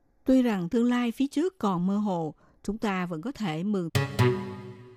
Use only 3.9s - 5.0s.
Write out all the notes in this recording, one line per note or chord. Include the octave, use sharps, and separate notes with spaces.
C#3
B2